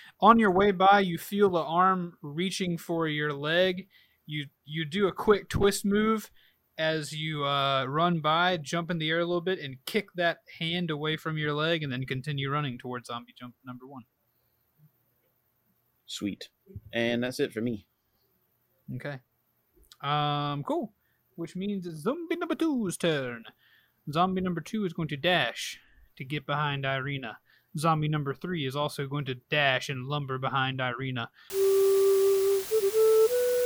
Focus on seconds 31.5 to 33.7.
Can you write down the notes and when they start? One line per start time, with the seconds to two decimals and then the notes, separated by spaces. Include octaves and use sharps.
31.52 G4
32.71 A4
32.81 G4
32.93 A4
33.29 B4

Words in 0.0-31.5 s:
On your way by, you feel the arm reaching for your leg. You you do a quick twist move as you uh, run by, jump in the air a little bit, and kick that hand away from your leg, and then continue running towards zombie jump number one. Sweet. And that's it for me. Okay. Um, cool. Which means it's zombie number two's turn. Zombie number two is going to dash to get behind Ireena. Zombie number three is also going to dash and lumber behind Ireena.